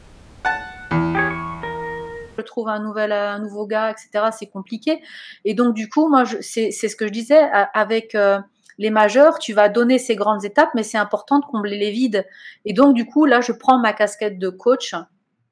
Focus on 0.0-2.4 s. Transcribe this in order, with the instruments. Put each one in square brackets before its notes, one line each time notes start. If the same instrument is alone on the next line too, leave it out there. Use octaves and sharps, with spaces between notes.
[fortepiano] F#5 A5
E2
[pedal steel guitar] G4 G#4 C#5
C#6
A#4